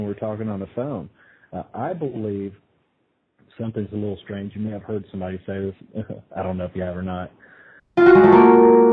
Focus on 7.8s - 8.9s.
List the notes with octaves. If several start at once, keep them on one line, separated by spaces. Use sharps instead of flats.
F4
F#4
G#3
A3
A#3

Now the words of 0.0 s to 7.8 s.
we were talking on the phone. Uh, I believe something's a little strange. You may have heard somebody say this. I don't know if you have or not.